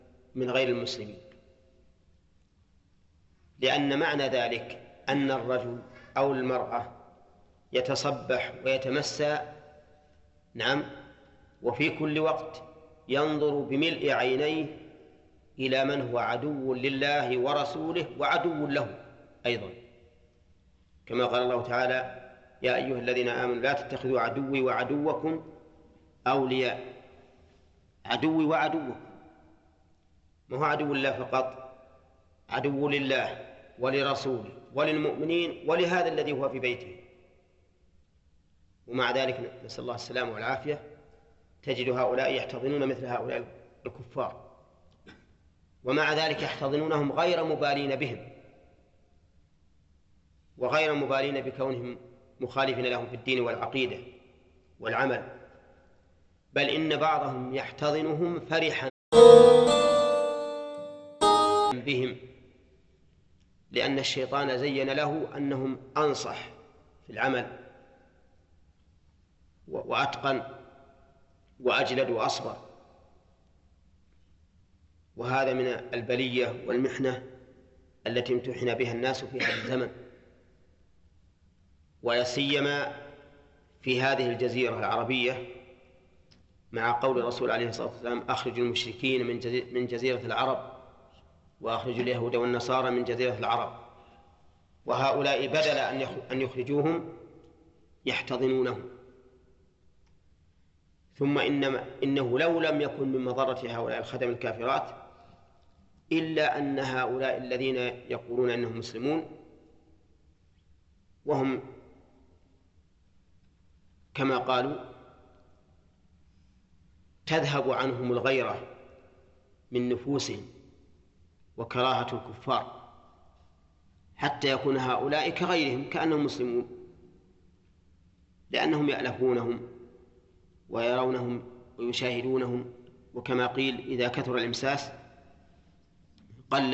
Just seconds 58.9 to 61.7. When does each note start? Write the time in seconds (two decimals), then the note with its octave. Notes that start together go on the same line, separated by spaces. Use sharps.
59.13 D#3 A#3 B3
59.67 D4 A5
61.21 D#4 G#4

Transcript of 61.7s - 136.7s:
بهم لأن الشيطان زين له أنهم أنصح في العمل وأتقن وأجلد وأصبر. وهذا من البلية والمحنة التي امتحن بها الناس في هذا الزمن. ولا سيما في هذه الجزيرة العربية مع قول الرسول عليه الصلاة والسلام أخرجوا المشركين من من جزيرة العرب وأخرجوا اليهود والنصارى من جزيرة العرب. وهؤلاء بدل أن يخرجوهم يحتضنونهم. ثم إنما إنه لو لم يكن من مضرة هؤلاء الخدم الكافرات إلا أن هؤلاء الذين يقولون أنهم مسلمون وهم كما قالوا تذهب عنهم الغيرة من نفوسهم وكراهة الكفار حتى يكون هؤلاء كغيرهم كأنهم مسلمون لأنهم يألفونهم ويرونهم ويشاهدونهم وكما قيل إذا كثر الإمساس قل